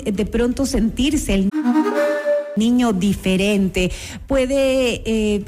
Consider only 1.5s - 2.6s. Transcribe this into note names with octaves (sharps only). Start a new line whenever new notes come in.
D#4
B3
D#4
G#4
D5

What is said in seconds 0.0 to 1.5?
eh, de pronto sentirse el